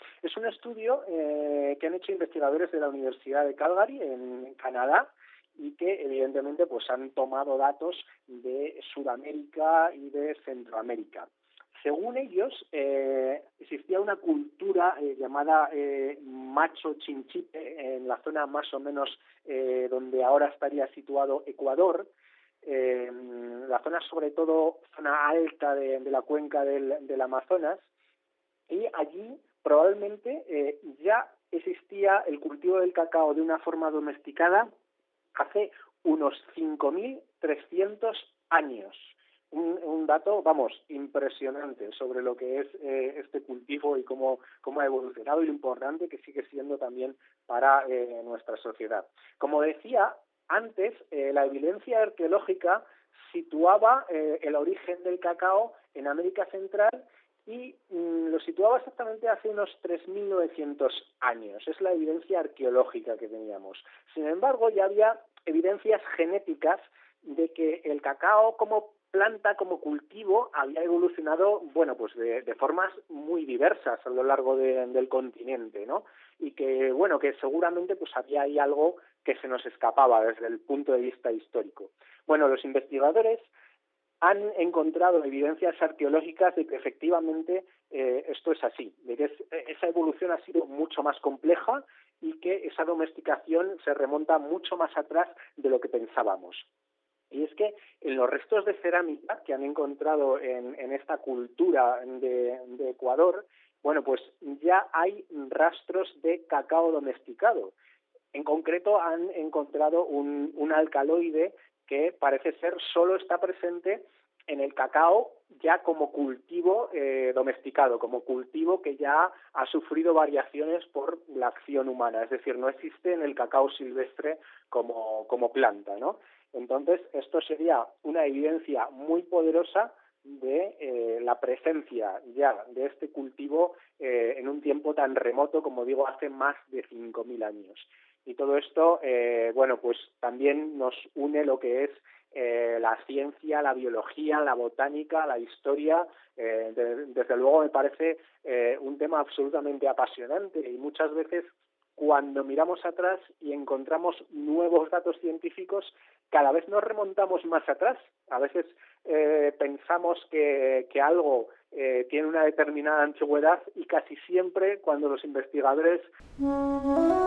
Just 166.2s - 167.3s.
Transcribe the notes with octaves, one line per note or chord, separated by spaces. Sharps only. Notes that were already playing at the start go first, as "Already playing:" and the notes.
C#4
C#4
E4
F#4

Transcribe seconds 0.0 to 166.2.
Es un estudio eh, que han hecho investigadores de la Universidad de Calgary en Canadá y que evidentemente pues han tomado datos de Sudamérica y de Centroamérica. Según ellos, eh, existía una cultura eh, llamada eh, macho chinchipe en la zona más o menos eh, donde ahora estaría situado Ecuador, eh, la zona sobre todo zona alta de, la cuenca del, del, Amazonas, y allí probablemente eh, ya existía el cultivo del cacao de una forma domesticada hace unos 5.300 años un, un, dato, vamos, impresionante sobre lo que es eh, este cultivo y cómo, cómo ha evolucionado y lo importante que sigue siendo también para eh, nuestra sociedad. Como decía, antes la evidencia arqueológica situaba el origen del cacao en América Central y mm, lo situaba exactamente hace unos 3.900 años. Es la evidencia arqueológica que teníamos. Sin embargo, ya había evidencias genéticas de que el cacao como planta, como cultivo, había evolucionado, bueno, pues de, formas muy diversas a lo largo del continente, ¿no? Y que, bueno, que seguramente pues había ahí algo que se nos escapaba desde el punto de vista histórico. Bueno, los investigadores han encontrado evidencias arqueológicas de que efectivamente eh, esto es así, de que esa evolución ha sido mucho más compleja y que esa domesticación se remonta mucho más atrás de lo que pensábamos. Y es que en los restos de cerámica que han encontrado en, esta cultura de, Ecuador, bueno, pues ya hay rastros de cacao domesticado. En concreto han encontrado un alcaloide que parece ser solo está presente en el cacao ya como cultivo eh, domesticado, como cultivo que ya ha sufrido variaciones por la acción humana, es decir, no existe en el cacao silvestre como, como planta, ¿no? Entonces, esto sería una evidencia muy poderosa de eh, la presencia ya de este cultivo eh, en un tiempo tan remoto como digo hace más de 5.000 años. Y todo esto, eh, bueno, pues también nos une lo que es eh, la ciencia, la biología, la botánica, la historia. Eh, desde luego me parece un tema absolutamente apasionante y muchas veces cuando miramos atrás y encontramos nuevos datos científicos, cada vez nos remontamos más atrás. A veces pensamos que, que algo eh, tiene una determinada antigüedad y casi siempre cuando los investigadores